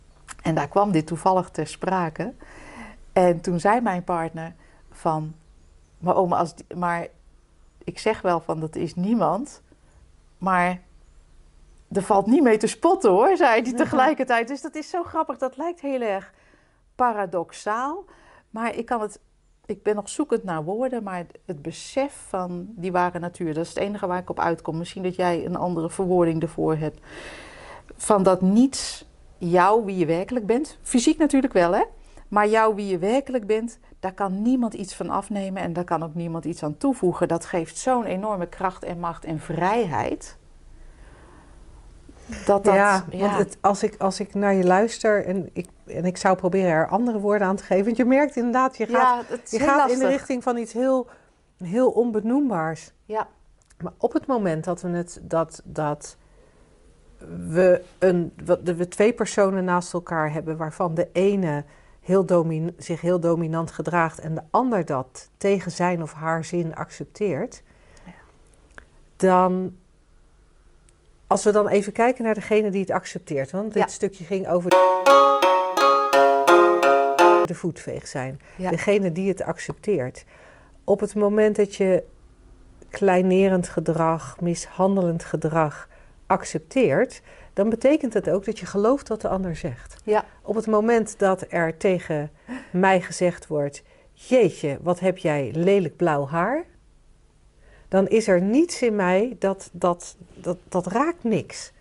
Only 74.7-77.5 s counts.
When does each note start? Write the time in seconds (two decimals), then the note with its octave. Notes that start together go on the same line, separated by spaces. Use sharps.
74.71 F#3
75.06 C#4 G#4
75.42 F#3
75.77 C#4 G#4
76.13 C#3
76.47 F3 G#3
76.83 C#3
77.19 F3 G#3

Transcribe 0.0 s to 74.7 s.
En daar kwam dit toevallig ter sprake. En toen zei mijn partner van, maar oma, als, maar ik zeg wel van dat is niemand, maar er valt niet mee te spotten hoor, zei hij tegelijkertijd. Dus dat is zo grappig. Dat lijkt heel erg paradoxaal. Maar ik kan het. Ik ben nog zoekend naar woorden, maar het besef van die ware natuur, dat is het enige waar ik op uitkom. Misschien dat jij een andere verwoording ervoor hebt. Van dat niets jou wie je werkelijk bent, fysiek natuurlijk wel hè, maar jou wie je werkelijk bent, daar kan niemand iets van afnemen en daar kan ook niemand iets aan toevoegen. Dat geeft zo'n enorme kracht en macht en vrijheid. Dat dat, ja, want het, als, ik, als ik naar je luister en ik, en ik zou proberen er andere woorden aan te geven. Want je merkt inderdaad, je gaat, je gaat in de richting van iets heel, heel onbenoembaars. Ja. Maar op het moment dat we het dat, dat we, een, we twee personen naast elkaar hebben, waarvan de ene heel domin, zich heel dominant gedraagt en de ander dat tegen zijn of haar zin accepteert, ja. dan als we dan even kijken naar degene die het accepteert, want dit stukje ging over